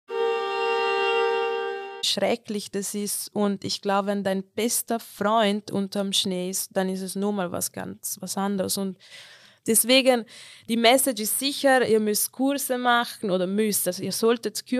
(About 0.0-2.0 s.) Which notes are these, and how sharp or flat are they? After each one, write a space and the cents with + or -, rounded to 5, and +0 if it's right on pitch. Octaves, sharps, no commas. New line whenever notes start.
G4 +10 A#4 -15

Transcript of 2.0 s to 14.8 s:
schrecklich das ist. Und ich glaube, wenn dein bester Freund unterm Schnee ist, dann ist es nur mal was ganz was anderes. Und Deswegen, die Message ist sicher, ihr müsst Kurse machen oder müsst, also ihr solltet